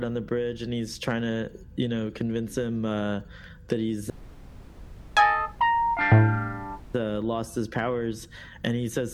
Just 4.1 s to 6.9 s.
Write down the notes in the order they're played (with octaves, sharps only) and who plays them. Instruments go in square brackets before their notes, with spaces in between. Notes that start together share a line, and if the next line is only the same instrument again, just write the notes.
[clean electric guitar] A4 D#5 [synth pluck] G#5
[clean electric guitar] A#5
G3 D4 F5
[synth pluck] A2